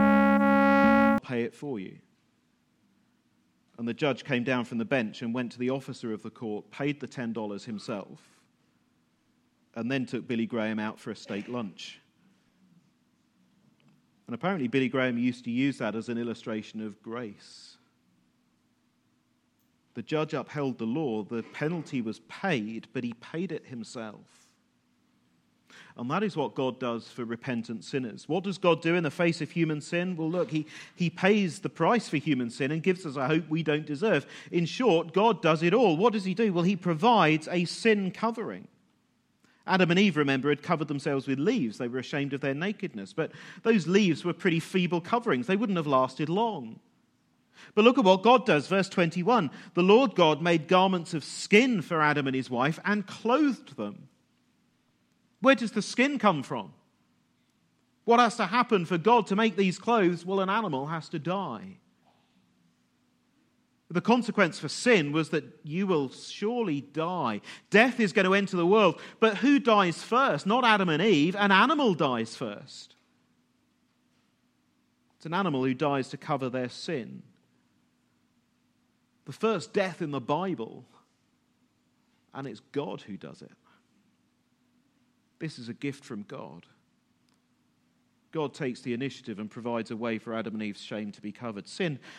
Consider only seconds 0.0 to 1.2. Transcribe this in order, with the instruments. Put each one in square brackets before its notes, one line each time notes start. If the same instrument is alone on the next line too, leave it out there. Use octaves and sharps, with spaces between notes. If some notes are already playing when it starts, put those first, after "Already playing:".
Already playing: [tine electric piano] G#3 [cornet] C#4
[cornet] C#4
[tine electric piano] A3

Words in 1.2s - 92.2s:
pay it for you. And the judge came down from the bench and went to the officer of the court, paid the $10 himself, and then took Billy Graham out for a steak lunch. And apparently, Billy Graham used to use that as an illustration of grace. The judge upheld the law, the penalty was paid, but he paid it himself. And that is what God does for repentant sinners. What does God do in the face of human sin? Well, look, he, he pays the price for human sin and gives us a hope we don't deserve. In short, God does it all. What does He do? Well, He provides a sin covering. Adam and Eve, remember, had covered themselves with leaves. They were ashamed of their nakedness. But those leaves were pretty feeble coverings, they wouldn't have lasted long. But look at what God does. Verse 21 The Lord God made garments of skin for Adam and his wife and clothed them. Where does the skin come from? What has to happen for God to make these clothes? Well, an animal has to die. The consequence for sin was that you will surely die. Death is going to enter the world. But who dies first? Not Adam and Eve. An animal dies first. It's an animal who dies to cover their sin. The first death in the Bible, and it's God who does it. This is a gift from God. God takes the initiative and provides a way for Adam and Eve's shame to be covered. Sin,